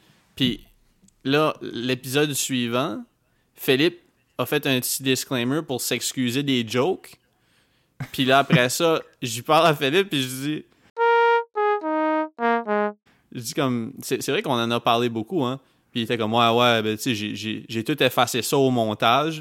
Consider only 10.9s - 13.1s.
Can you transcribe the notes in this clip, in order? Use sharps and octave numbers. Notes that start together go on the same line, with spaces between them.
A#4
G#4
D#4
A#3
G#3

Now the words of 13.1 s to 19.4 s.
je dis comme, c'est vrai qu'on en a parlé beaucoup, hein. Puis il était comme, ouais, ouais, ben, tu sais, j'ai- tout effacé ça au montage,